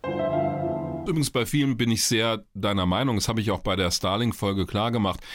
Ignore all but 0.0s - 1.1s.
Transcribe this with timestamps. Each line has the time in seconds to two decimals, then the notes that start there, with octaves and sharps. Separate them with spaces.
0.04 G2 D3 F3 C5
0.19 E5
0.33 G2 D3 F3 F5
0.48 E5
0.63 E2 D3 F3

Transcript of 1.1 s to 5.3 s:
Übrigens bei vielen bin ich sehr deiner Meinung. Das habe ich auch bei der Starlink-Folge klar gemacht.